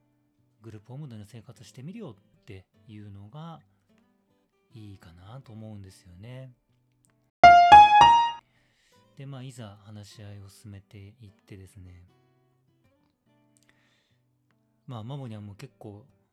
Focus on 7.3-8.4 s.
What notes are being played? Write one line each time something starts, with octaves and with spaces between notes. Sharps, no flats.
F5
G#5
A#5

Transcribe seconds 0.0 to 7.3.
グループホームでの生活してみるよっていうのがいいかなと思うんですよね。